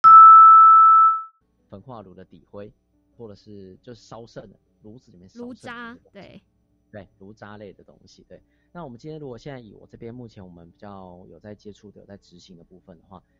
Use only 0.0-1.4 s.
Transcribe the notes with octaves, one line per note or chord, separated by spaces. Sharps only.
E6